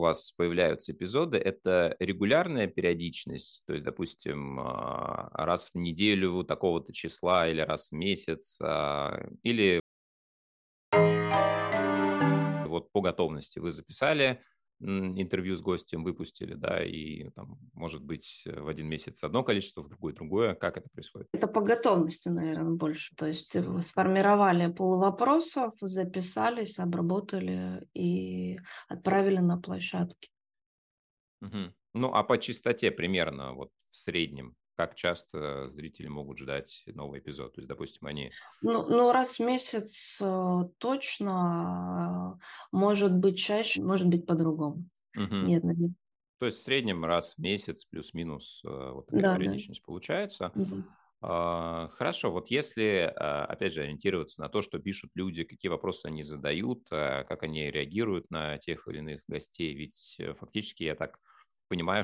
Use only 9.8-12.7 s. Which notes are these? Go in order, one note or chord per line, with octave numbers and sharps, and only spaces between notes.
G#2 E3 G#4 D#5 C7
E4 C5 D5 G5 B5
G3 D4 E5
D#3 C#4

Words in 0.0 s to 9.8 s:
вас появляются эпизоды? Это регулярная периодичность, то есть, допустим, раз в неделю такого-то числа или раз в месяц, или